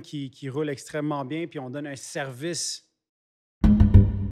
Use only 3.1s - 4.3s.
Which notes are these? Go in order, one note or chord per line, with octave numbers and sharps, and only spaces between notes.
G#2
G2
G2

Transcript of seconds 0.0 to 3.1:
qui, qui roule extrêmement bien, puis on donne un service